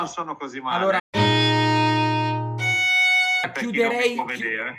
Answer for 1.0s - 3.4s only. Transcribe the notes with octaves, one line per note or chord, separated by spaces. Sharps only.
A#2 G#3 D#4
F#5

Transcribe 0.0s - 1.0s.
non sono così male. Allora,